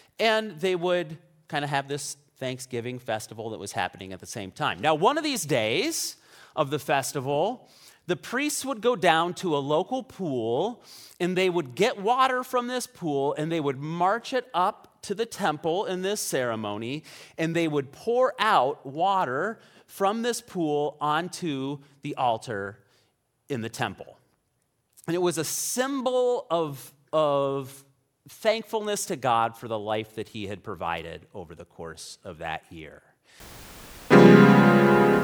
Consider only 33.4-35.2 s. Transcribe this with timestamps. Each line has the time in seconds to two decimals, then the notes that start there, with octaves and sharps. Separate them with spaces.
34.10 C#3 F3 G3 G#3 B3